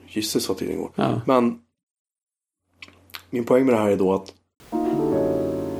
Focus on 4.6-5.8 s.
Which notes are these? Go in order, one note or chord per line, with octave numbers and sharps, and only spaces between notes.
A#3 D#4 F4
E4 F#4
D3
G4 A4
F#2 C#5 D#5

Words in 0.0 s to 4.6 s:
Gisses vad tiden går. Ja. Men min poäng med det här är då att